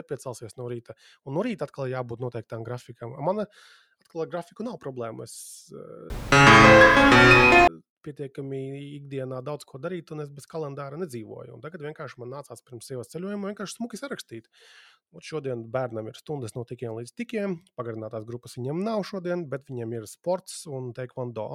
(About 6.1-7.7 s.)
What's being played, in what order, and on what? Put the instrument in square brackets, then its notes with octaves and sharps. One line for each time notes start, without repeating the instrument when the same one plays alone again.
[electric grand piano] C#3
A2
C5
G#6
C#4
B2
D#7
F4